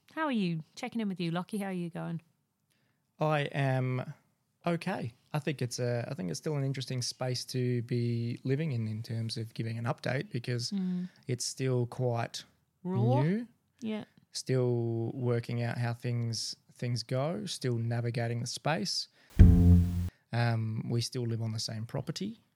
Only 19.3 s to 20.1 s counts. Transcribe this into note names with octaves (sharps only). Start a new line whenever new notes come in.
F2